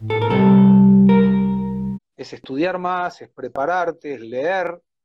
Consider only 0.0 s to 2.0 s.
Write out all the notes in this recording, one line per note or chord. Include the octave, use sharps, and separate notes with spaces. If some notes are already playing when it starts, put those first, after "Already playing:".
Already playing: A2
A4
A#4
C2 C3 G3 A4
A#4